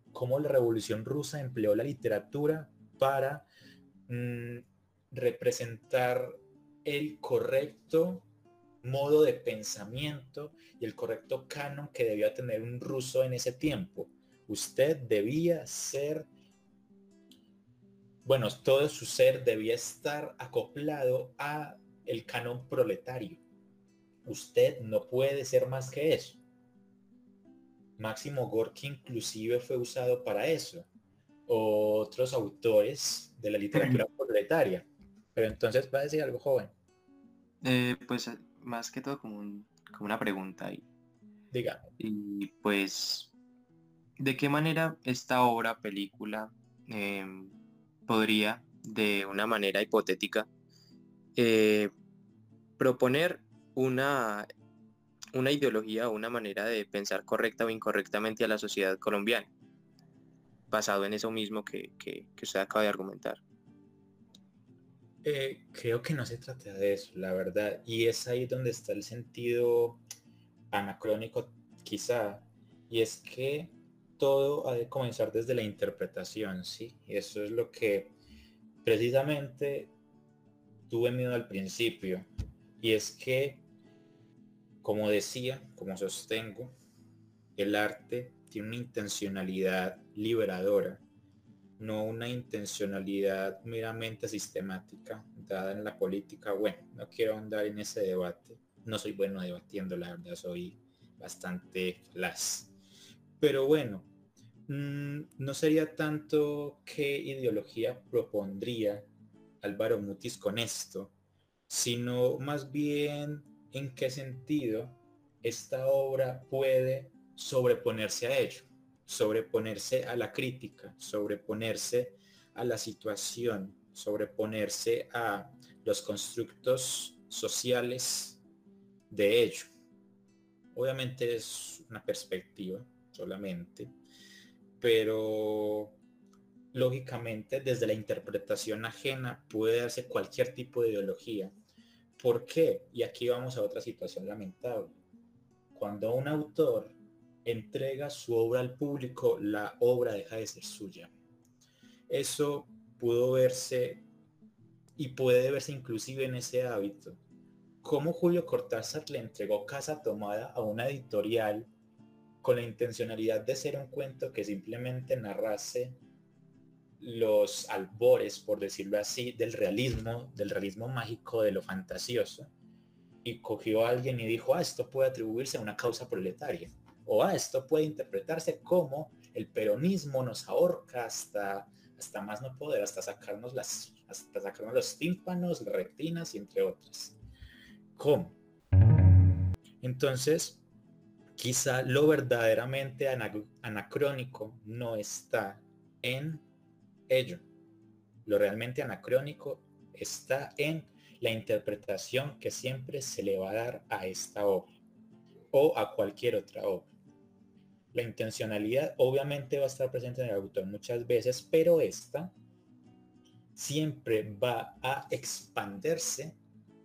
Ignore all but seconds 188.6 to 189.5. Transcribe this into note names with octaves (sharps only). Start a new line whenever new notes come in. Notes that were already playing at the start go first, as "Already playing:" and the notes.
F#2
A2
D#3
F#2